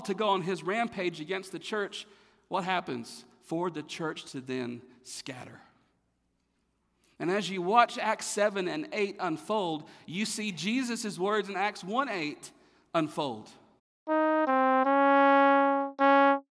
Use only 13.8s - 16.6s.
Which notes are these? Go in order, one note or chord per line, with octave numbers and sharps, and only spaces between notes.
D#4
C4
C#4
C#4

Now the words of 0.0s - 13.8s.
to go on his rampage against the church, what happens? For the church to then scatter. And as you watch Acts 7 and 8 unfold, you see Jesus' words in Acts 1 8 unfold.